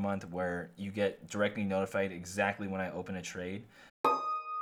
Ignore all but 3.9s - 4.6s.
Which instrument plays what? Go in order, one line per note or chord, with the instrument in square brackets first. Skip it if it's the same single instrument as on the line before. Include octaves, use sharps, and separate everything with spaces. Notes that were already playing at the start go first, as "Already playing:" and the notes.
[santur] D#6